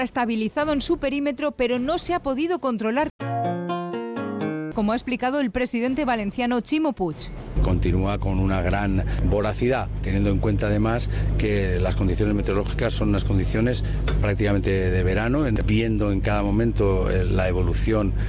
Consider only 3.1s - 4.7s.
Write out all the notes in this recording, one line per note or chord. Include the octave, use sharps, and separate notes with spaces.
A#2 A#3 C#4
F3
F4
A#3
G#2 G#3 C#4
D#3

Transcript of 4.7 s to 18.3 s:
como ha explicado el presidente valenciano Chimo Puig. Continúa con una gran voracidad, teniendo en cuenta además que las condiciones meteorológicas son unas condiciones prácticamente de verano, viendo en cada momento eh, la evolución